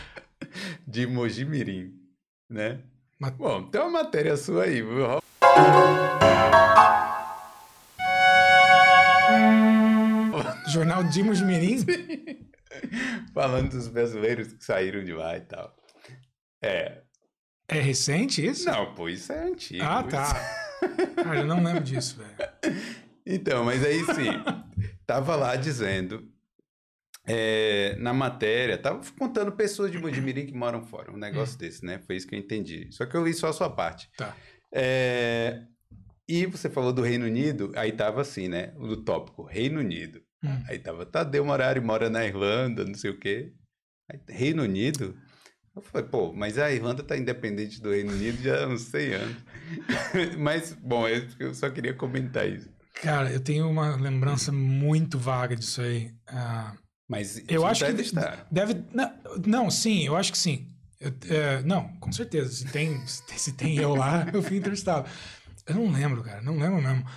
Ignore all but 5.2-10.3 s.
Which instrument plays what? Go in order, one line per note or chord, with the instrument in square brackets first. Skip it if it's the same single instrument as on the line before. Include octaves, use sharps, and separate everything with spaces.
[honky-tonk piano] C5 C#5 F5 G#5 B5
D3 D#3 F#4 G#5
F#4 C5 C#5
C#2 F#2 C#5 E5 F7
E5 A#5 C#6 G6 G#6
F#5 G#5 A5 C6 C#6 D#6
[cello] C#5 F#5
A3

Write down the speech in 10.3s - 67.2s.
Jornal de Mirim? falando dos brasileiros que saíram de lá e tal. É. É recente isso? Não, pô, isso é antigo. Ah, tá. Cara, eu não lembro disso, velho. Então, mas aí sim, tava lá dizendo, é, na matéria, tava contando pessoas de Mojimirim que moram fora, um negócio desse, né? Foi isso que eu entendi. Só que eu li só a sua parte. Tá. É, e você falou do Reino Unido, aí tava assim, né? O tópico, Reino Unido. Hum. Aí tava, Tadeu Morari mora na Irlanda, não sei o quê. Aí, Reino Unido? Eu falei, pô, mas a Irlanda tá independente do Reino Unido já há uns 100 anos. mas, bom, eu, eu só queria comentar isso. Cara, eu tenho uma lembrança muito vaga disso aí. Ah, Mas eu acho que deve estar. deve. Não, não, sim, eu acho que sim. Eu- é, não, com certeza. Se tem, se tem, eu lá, eu fui entrevistado. Eu não lembro, cara, não lembro mesmo.